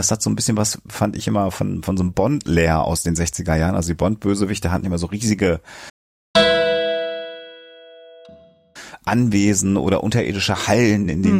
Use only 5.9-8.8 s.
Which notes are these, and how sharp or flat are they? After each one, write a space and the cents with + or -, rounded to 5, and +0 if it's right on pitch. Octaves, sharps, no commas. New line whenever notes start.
E4 +0 B4 -5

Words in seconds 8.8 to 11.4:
Anwesen oder unterirdische Hallen, in denen mhm.